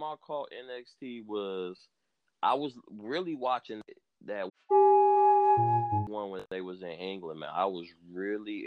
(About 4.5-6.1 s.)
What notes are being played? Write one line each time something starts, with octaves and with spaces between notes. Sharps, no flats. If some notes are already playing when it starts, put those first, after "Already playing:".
G4 G#5
G4
A#2
G#2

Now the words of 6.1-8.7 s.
one when they was in England. Man, I was really